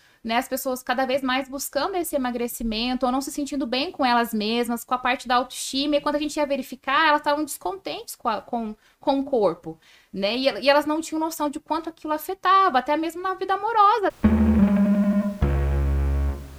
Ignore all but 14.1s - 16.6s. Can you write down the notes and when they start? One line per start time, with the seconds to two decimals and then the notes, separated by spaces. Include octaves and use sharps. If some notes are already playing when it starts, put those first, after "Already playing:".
14.24 D#2 G#3 A3
14.59 G3 G#3
15.42 C#2